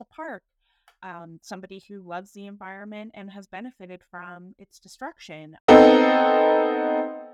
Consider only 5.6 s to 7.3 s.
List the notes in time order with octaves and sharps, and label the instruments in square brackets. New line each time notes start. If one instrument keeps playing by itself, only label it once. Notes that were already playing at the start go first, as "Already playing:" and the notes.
[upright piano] B3 C4 D#4 A4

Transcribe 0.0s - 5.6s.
the park, um, somebody who loves the environment and has benefited from its destruction,